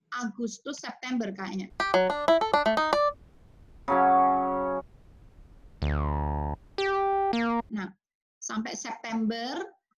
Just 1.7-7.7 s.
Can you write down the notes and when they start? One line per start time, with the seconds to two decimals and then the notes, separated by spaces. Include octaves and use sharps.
1.80 G4
1.94 F#3
2.10 D4
2.28 E4
2.41 A4
2.54 D4
2.66 A3
2.77 D#4
2.93 D5
3.88 C#3 F#3 C#4
5.82 D2
6.78 G4
7.33 A#3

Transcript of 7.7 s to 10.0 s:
Nah, sampai September